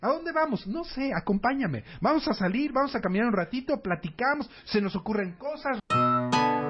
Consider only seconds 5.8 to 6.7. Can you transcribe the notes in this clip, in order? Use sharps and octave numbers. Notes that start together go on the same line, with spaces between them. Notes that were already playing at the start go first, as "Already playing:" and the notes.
B2 D#5 E6
D3 B3 G#5 A5 B5